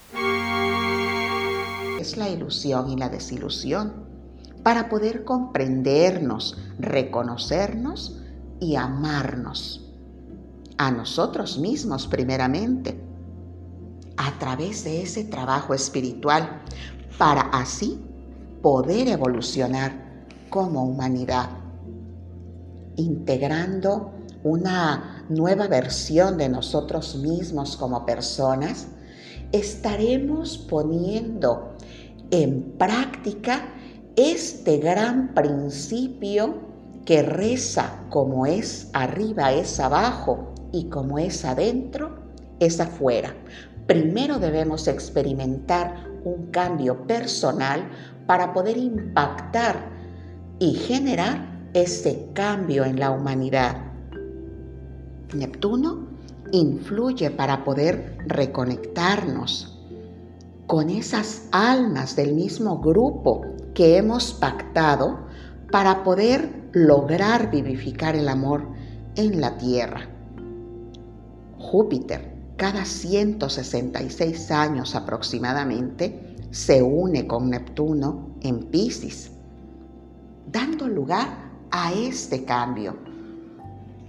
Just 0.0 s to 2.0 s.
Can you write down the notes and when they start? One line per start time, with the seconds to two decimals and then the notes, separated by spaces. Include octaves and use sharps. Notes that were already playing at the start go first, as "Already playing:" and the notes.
0.15 F#2 A#3 G4 C#6 C7